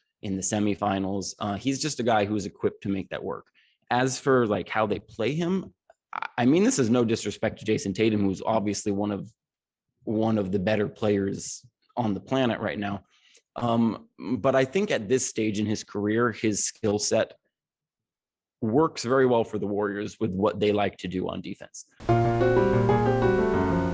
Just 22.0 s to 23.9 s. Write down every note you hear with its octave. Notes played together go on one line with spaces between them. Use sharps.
A#2 F4
A#2
C4 F#4
G3
A#2
A#2 G#4
C4 G4
G3 F#4
A3
F#2
F3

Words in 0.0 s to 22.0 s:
in the semifinals. Uh, he's just a guy who's equipped to make that work. As for like how they play him, I mean, this is no disrespect to Jayson Tatum, who's obviously one of one of the better players on the planet right now. Um, but I think at this stage in his career, his skill set works very well for the Warriors with what they like to do on defense.